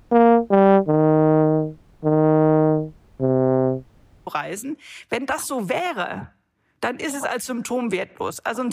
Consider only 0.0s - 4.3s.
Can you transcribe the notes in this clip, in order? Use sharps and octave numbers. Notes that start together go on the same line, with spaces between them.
A#3
G3
D#3
D#3
C3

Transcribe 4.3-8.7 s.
reisen, wenn das so wäre, dann ist es als Symptom wertlos. Also ein